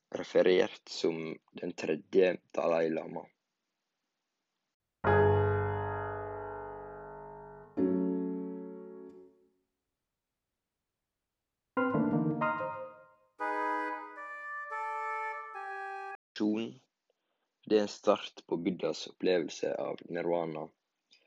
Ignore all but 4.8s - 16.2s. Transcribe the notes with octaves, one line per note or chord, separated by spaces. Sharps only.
G1 G#4
F#3 A3 C#4
C4 B4 C6 F6
D#3 A3 A#3 D4
D3 E3 A#3 D#4
D#5 A#5 C6 D#6 F6
C5
D#4 G#4 B4
D5
A4 D5
G4 G#5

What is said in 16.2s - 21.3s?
det er en start på Buddhas opplevelse av nirvana.